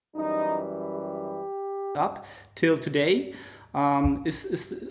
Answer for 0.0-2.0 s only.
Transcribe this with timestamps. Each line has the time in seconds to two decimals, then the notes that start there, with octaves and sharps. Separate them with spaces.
0.16 F#2 E3 G3 D#4
0.95 G4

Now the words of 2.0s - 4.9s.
up till today. Um, is, is